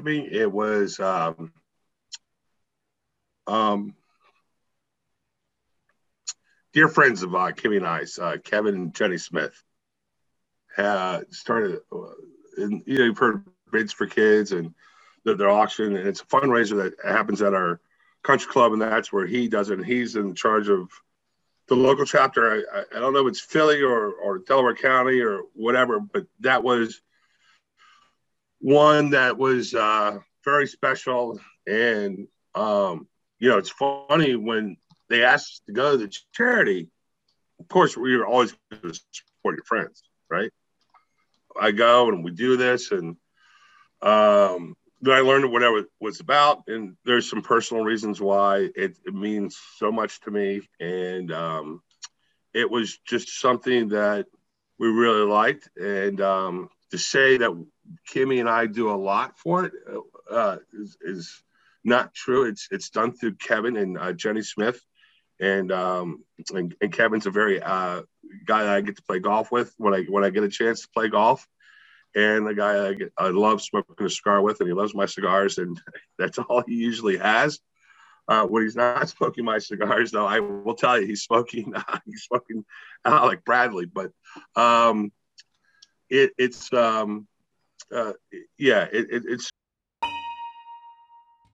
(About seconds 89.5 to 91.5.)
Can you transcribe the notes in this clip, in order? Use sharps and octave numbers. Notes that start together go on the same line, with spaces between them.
A#5 D#7 F#7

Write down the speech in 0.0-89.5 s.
me. It was, um, um, dear friends of uh, Kimmy and I's, uh, Kevin and Jenny Smith uh, started, and, you know, you've heard bids for kids and their, their auction, and it's a fundraiser that happens at our country club, and that's where he does it. And he's in charge of the local chapter. I, I don't know if it's Philly or, or Delaware County or whatever, but that was one that was uh, very special. And, um, you know, it's funny when they asked us to go to the charity, of course, we were always going to support your friends, right? I go and we do this, and um, then I learned what it was about, and there's some personal reasons why it, it means so much to me, and um, it was just something that we really liked, and um, to say that Kimmy and I do a lot for it uh, is, is, not true. It's it's done through Kevin and uh, Jenny Smith, and, um, and and Kevin's a very uh, guy that I get to play golf with when I when I get a chance to play golf, and the guy I, get, I love smoking a cigar with, and he loves my cigars, and that's all he usually has. Uh, when he's not smoking my cigars, though, I will tell you he's smoking. Uh, he's smoking uh, Alec Bradley, but um, it, it's um, uh, yeah, it, it, it's